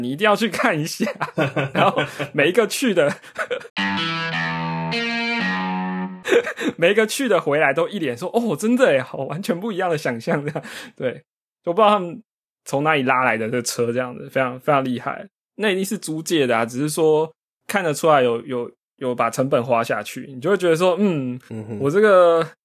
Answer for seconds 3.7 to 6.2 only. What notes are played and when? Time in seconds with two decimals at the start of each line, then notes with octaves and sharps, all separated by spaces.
3.78 G2
3.98 E3
4.33 E2
4.93 A#3
5.40 F#2